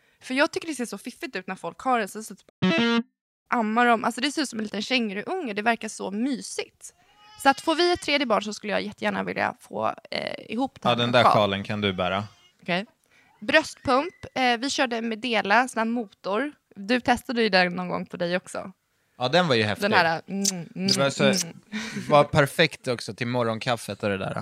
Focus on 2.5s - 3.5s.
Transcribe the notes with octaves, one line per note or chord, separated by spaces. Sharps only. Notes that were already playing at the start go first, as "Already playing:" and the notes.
F#3
E4
A#3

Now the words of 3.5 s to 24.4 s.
ammar de, alltså det ser ut som en liten känguruunge, det verkar så mysigt. Så att får vi ett tredje barn så skulle jag jättegärna vilja få eh, ihop det Ja, den där sjal. sjalen kan du bära. Okej. Bröstpump, eh, vi körde med Dela, sån här motor. Du testade ju den någon gång på dig också. Ja, den var ju häftig. Den här... Mm, mm, det var, så, mm. var perfekt också till morgonkaffet och det där.